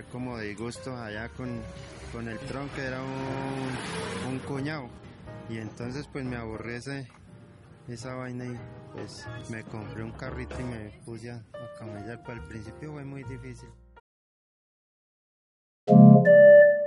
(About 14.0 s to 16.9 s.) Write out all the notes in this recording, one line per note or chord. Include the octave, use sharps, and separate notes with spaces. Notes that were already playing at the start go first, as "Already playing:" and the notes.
C#3 F3 G#3 A#3
D5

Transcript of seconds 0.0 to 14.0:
como de gusto allá con, con el tronco, que era un, un cuñado y entonces pues me aburrí ese, esa vaina y pues me compré un carrito y me puse a, camellar, pero al principio fue muy difícil.